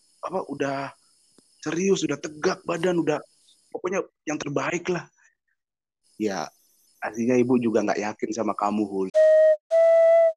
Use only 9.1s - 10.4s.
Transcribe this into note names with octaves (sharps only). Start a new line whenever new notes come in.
D#5
E5